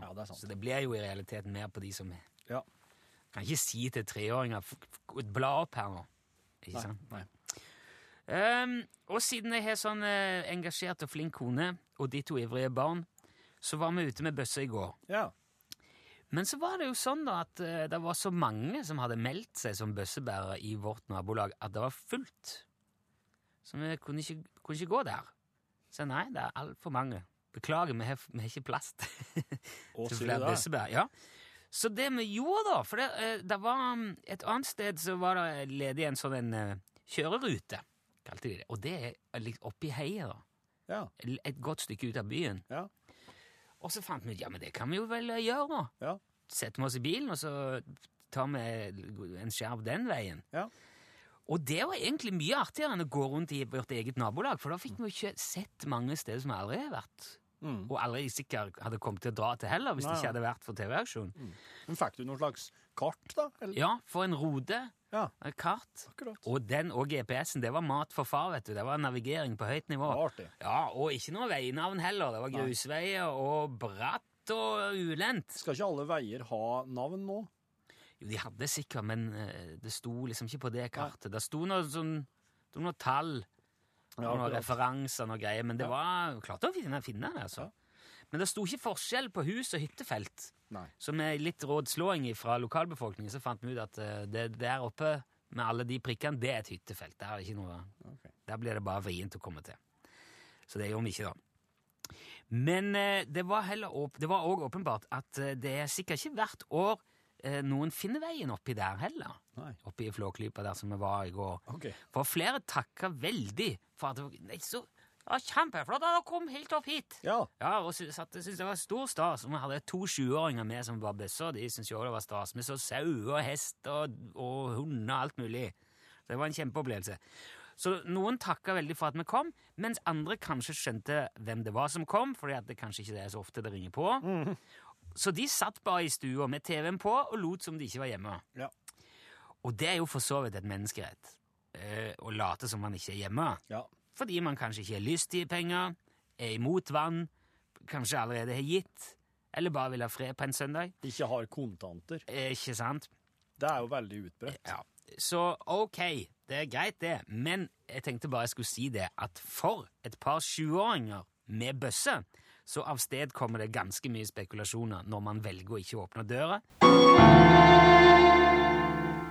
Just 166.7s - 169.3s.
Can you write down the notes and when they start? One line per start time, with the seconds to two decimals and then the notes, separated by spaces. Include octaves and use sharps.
166.82 F3 B3 C#4 C#6
167.17 D2 E3 F4